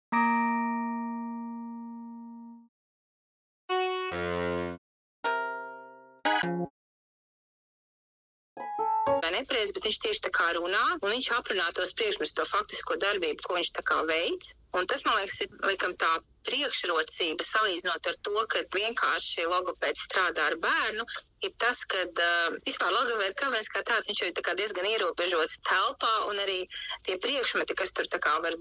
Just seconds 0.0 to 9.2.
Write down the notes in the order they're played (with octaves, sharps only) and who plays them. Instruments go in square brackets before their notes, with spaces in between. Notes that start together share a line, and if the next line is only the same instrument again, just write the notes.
[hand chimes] A#3 A#5 D6 A#6 D7
[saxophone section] F#4
F2
[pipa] C3 A#4
[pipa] D#4 G#4 [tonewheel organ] F#5 G#5 B5
[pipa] C#3 [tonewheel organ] F3
[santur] G#5 B5
A4
[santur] C#4 A#4 [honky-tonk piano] C#5